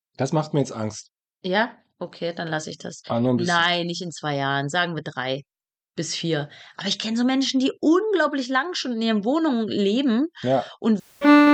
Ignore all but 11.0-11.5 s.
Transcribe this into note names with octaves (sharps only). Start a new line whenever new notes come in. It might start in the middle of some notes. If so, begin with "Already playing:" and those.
D4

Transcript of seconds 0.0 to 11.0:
Das macht mir jetzt Angst. Ja, okay, dann lasse ich das. Ah. Nein, nicht in zwei Jahren, sagen wir drei bis vier. Aber ich kenne so Menschen, die unglaublich lang schon in ihren Wohnungen leben Ja, und